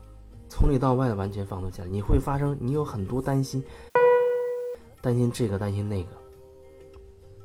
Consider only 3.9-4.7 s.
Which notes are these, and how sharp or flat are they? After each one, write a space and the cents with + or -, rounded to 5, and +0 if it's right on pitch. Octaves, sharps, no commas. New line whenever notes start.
B4 -20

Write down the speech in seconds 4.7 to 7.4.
担心这个，担心那个。